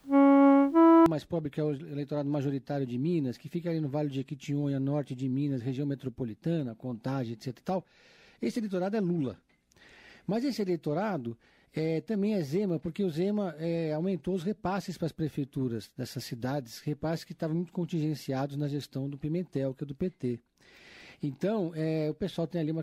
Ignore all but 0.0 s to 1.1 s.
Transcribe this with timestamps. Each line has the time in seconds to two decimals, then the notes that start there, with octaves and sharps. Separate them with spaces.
0.06 C#4
0.72 E4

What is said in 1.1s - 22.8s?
mais pobre, que é o eleitorado majoritário de Minas, que fica ali no Vale de Jequitinhonha, norte de Minas, região metropolitana, Contagem, etc tal. Esse eleitorado é Lula. Mas esse eleitorado é, também é Zema, porque o Zema é, aumentou os repasses para as prefeituras dessas cidades, repasses que estavam muito contingenciados na gestão do Pimentel, que é do PT. Então, é, o pessoal tem ali, uma,